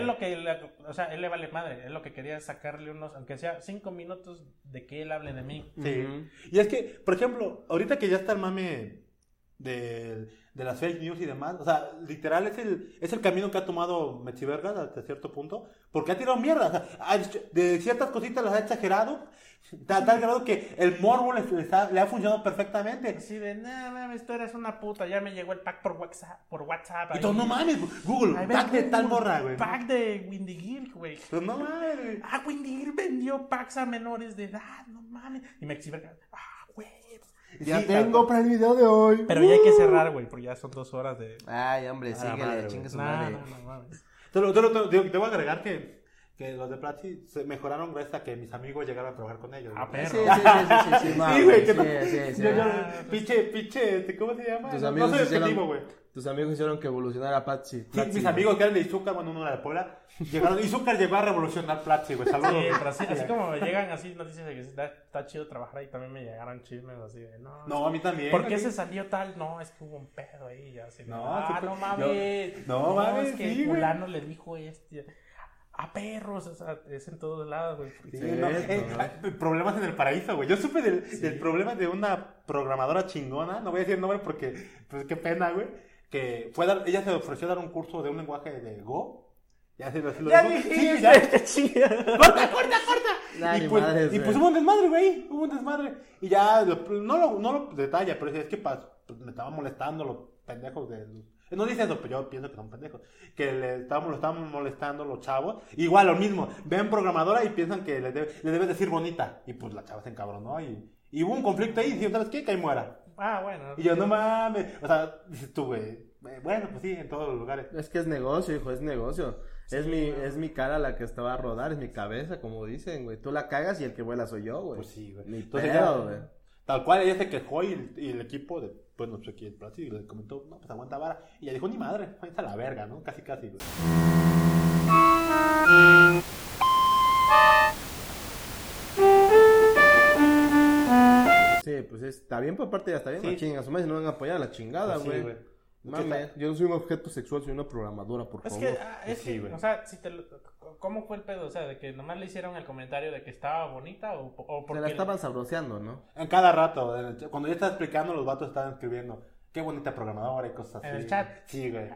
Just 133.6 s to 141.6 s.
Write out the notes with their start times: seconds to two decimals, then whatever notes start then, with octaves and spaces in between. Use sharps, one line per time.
133.78 E2 F3
134.90 E4 C#6 E6
135.29 D#4
135.66 E3 F3 D#6 F6
136.62 C6
137.30 D5 D#5 A5
138.99 G4
139.31 A4
139.77 D5
140.18 D4
140.51 D4
140.89 B3
141.28 F5